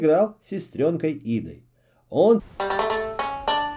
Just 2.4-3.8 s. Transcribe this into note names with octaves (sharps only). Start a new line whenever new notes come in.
G3
G3
A3
A3
C#4
D4